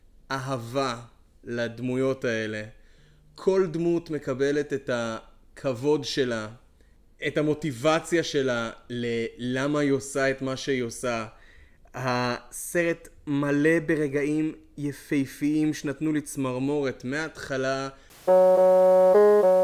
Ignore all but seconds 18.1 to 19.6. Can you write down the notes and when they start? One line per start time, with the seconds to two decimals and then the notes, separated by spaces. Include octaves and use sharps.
18.28 F#3
18.57 F#3
19.14 G#3
19.43 F#3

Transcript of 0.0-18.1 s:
אהבה לדמויות האלה. כל דמות מקבלת את הכבוד שלה, את המוטיבציה שלה ללמה היא עושה את מה שהיא עושה. הסרט מלא ברגעים יפהפיים שנתנו לי צמרמורת מההתחלה